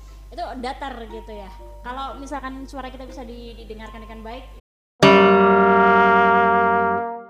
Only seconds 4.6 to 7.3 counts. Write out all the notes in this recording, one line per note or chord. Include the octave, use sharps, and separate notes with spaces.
F#2 G3 A#3